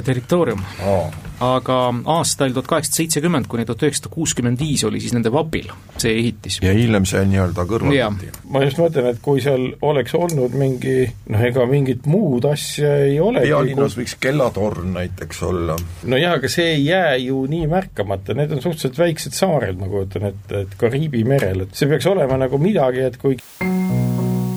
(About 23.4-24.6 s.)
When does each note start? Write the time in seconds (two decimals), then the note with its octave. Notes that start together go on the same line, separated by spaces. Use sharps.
23.61 F#3 C7
23.89 B2
24.18 F#3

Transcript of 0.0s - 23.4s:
territoorium. aga aastail tuhat kaheksasada seitsekümmend kuni tuhat üheksasada kuuskümmend viis oli siis nende vapil see ehitis. ja hiljem see nii-öelda Jaa. kõrvaldati. ma just mõtlen, et kui seal oleks olnud mingi noh, ega mingit muud asja ei olegi pealinnas võiks kellatorn näiteks olla. nojah, aga see ei jää ju nii märkamata, need on suhteliselt väiksed saared, ma kujutan ette, et Kariibi merel, et see peaks olema nagu midagi, et kui